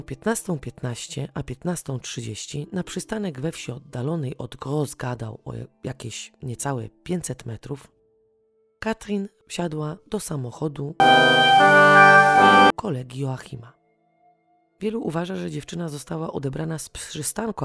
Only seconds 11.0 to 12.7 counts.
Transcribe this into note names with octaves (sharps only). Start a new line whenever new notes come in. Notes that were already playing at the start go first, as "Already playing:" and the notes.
Already playing: C3 D#3 B3 G5
D3 G3 D4
G5
G#2 G3 B3 D4 G5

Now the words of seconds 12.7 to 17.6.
kolegi Joachima. Wielu uważa, że dziewczyna została odebrana z przystanku